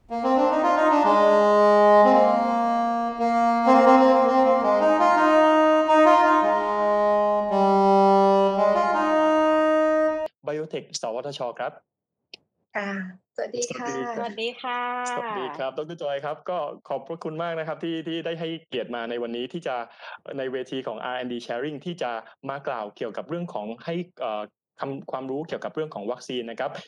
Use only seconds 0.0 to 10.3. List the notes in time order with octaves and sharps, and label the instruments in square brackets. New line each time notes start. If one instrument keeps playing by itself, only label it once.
[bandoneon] A#3
C4
D4
D#4
F4
D#4
D4
G#3
C4
A#3
A#3
C4
A#3
C4
C4
A#3
C4
A#3
G#3
D#4
F4
D#4
D#4
F4
D#4
G#3
G3
G#3
F4
D#4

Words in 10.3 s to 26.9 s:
ไบโอเทคสวทช ครับค่ะสวัสดีค่ะ สวัสดีค่ะ สวัสดีครับ ดรจอยครับ ก็ขอบพระคุณมากนะครับที่ที่ได้ให้เกียรติมาในวันนี้ที่จะ ในเวทีของ R&D Sharing ที่จะ มากล่าวเกี่ยวกับเรื่องของให้คำความรู้เกี่ยวกับเรื่องของวัคซีนนะครับ